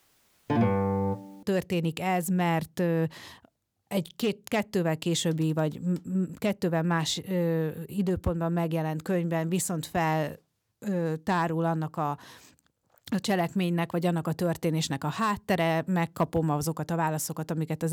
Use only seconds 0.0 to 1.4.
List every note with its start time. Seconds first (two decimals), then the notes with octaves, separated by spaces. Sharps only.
0.50 D3
0.55 A#2
0.61 G2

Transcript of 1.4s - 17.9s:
történik ez, mert egy két, kettővel későbbi, vagy kettővel más ö, időpontban megjelent könyvben viszont fel ö, tárul annak a a cselekménynek, vagy annak a történésnek a háttere, megkapom azokat a válaszokat, amiket az